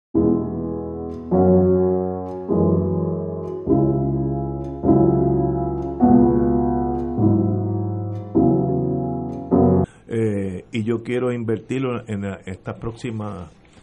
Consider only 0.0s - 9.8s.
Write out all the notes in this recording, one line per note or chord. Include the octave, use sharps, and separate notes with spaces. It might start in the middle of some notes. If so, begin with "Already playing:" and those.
E2 B2 G#3 B3 E4
F#2 F#3 C#4 F#4
F#2 E3 G#3
C#2 C#3 G#3 E4
C#2 C#3 F#3 E4
C#2 B2 B3 F#4
G#2 F#3 E4
E2 C#3 F#3 E4
F#2 C#3 F#3 B3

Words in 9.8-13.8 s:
eh, y yo quiero invertirlo en estas próximas